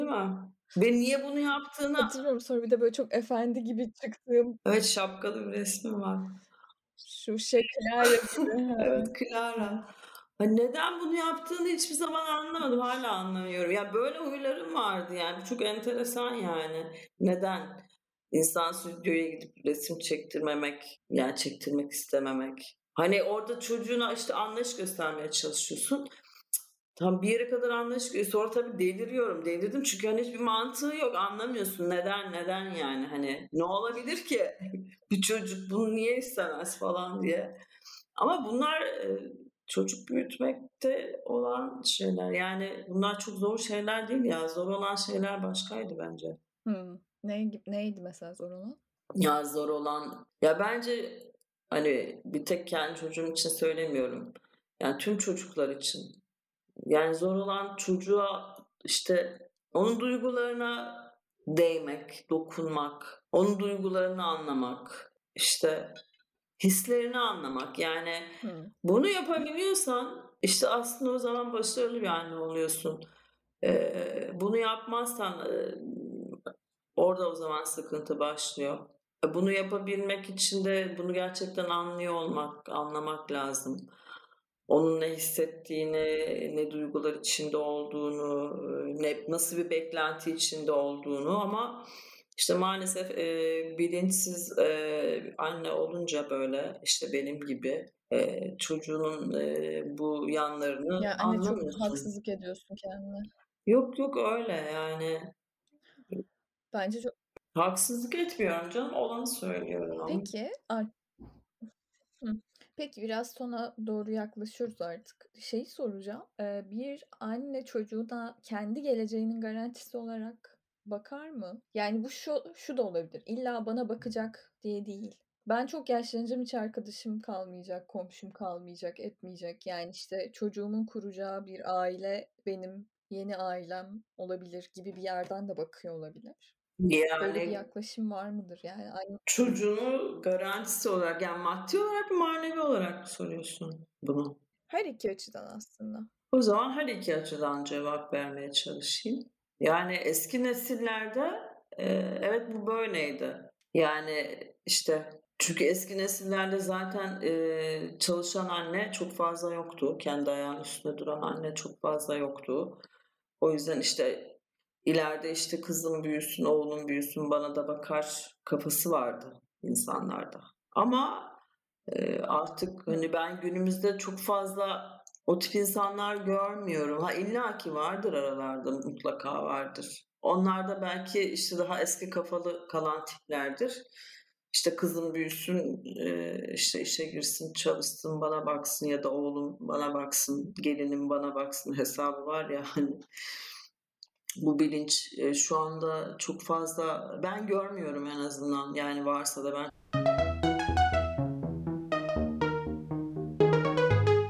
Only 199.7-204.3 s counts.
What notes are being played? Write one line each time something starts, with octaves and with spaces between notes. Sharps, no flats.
C#3 D#5
E5
E2 E5
E3 F#5
G#5
E2
F#5
E2 E5
C#3
E2
E3
D#3 D#5
D#5
D#2
D#3 A#4
D#2
D#3
D#2
D#3 G#4
A#4
D#3 C#5
B4
G#2 G#4
G#4